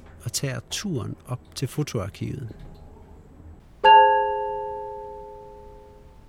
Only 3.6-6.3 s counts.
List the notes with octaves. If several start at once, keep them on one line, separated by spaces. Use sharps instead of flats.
G#4 C5 A5 G#6 F7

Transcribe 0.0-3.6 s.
og tager turen op til fotoarkivet.